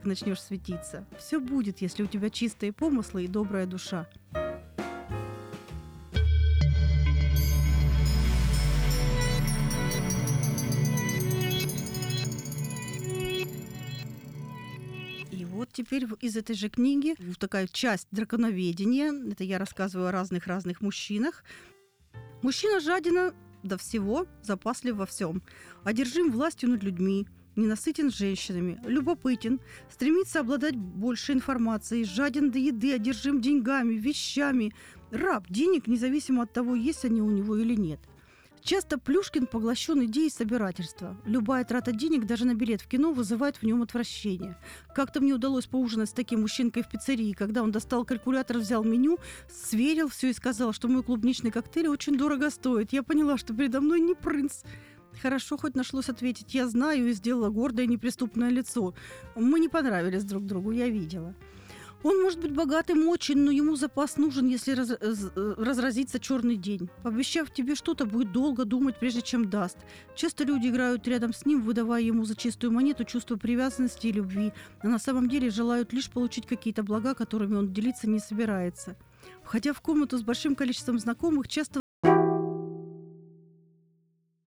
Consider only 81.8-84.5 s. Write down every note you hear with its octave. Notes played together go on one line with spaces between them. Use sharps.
E3 E4 F#4 G4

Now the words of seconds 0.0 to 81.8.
начнешь светиться. Все будет, если у тебя чистые помыслы и добрая душа. Теперь из этой же книги такая часть драконоведения. Это я рассказываю о разных-разных мужчинах. Мужчина жадина до всего, запаслив во всем, одержим властью над людьми, ненасытен женщинами, любопытен, стремится обладать больше информацией, жаден до еды, одержим деньгами, вещами. Раб денег, независимо от того, есть они у него или нет– Часто Плюшкин поглощен идеей собирательства. Любая трата денег, даже на билет в кино, вызывает в нем отвращение. Как-то мне удалось поужинать с таким мужчинкой в пиццерии, когда он достал калькулятор, взял меню, сверил все и сказал, что мой клубничный коктейль очень дорого стоит. Я поняла, что передо мной не принц. Хорошо, хоть нашлось ответить «я знаю» и сделала гордое неприступное лицо. Мы не понравились друг другу, я видела. Он может быть богатым очень, но ему запас нужен, если раз, э, разразится черный день. Пообещав тебе что-то, будет долго думать, прежде чем даст. Часто люди играют рядом с ним, выдавая ему за чистую монету чувство привязанности и любви, а на самом деле желают лишь получить какие-то блага, которыми он делиться не собирается. Входя в комнату с большим количеством знакомых, часто